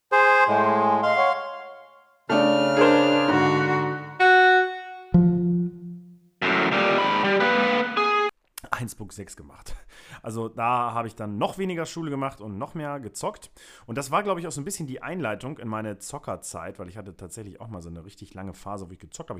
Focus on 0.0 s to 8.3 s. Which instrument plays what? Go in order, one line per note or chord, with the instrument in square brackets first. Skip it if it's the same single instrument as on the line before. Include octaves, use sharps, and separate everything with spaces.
[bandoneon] G#4 C5 [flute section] G#5 C6
[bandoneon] A2 G#3
[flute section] D#5 [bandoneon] F5 C6
[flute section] C#5 F#5 C#6
[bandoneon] C#3 F6 [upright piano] A3 D4
[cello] D4 [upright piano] G#4 A#4 C5
[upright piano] G#2 [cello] D3 F#4
[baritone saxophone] F#4
[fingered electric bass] F3
[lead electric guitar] F#2 A2
A#2 G3
G#2 B5
G3
A#3 B4
G#4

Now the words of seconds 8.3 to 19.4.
1.6 gemacht. Also da habe ich dann noch weniger Schule gemacht und noch mehr gezockt. Und das war, glaube ich, auch so ein bisschen die Einleitung in meine Zockerzeit, weil ich hatte tatsächlich auch mal so eine richtig lange Phase, wo ich gezockt habe.